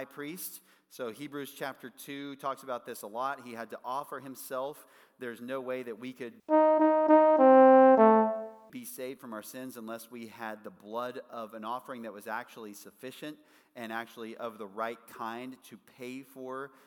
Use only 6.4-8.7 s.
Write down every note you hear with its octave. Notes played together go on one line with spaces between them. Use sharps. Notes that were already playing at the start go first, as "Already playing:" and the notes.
D#4
D#4
D#4
C4
A3